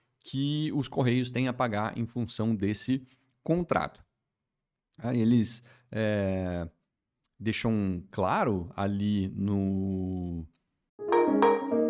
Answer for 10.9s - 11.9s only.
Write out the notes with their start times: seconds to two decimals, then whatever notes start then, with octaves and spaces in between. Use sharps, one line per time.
10.99 G#4
11.08 F4 A#4
11.18 D#4
11.27 G#3 C#4
11.42 A#4
11.61 C#4
11.71 A#3 D#4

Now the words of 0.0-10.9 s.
que os Correios têm a pagar em função desse contrato. Eles é, deixam claro ali no,